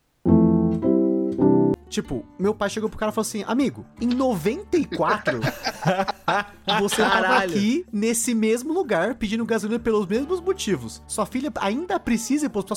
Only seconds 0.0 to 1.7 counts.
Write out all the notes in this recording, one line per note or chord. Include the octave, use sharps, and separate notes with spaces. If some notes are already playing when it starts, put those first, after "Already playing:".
F2 E3 A3
G3 C4 E4
C3 E3 G3 D4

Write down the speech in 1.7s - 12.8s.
Tipo, meu pai chegou pro cara e falou assim: Amigo, em 94, você tava Caralho. aqui nesse mesmo lugar pedindo gasolina pelos mesmos motivos. Sua filha ainda precisa ir pro hospital.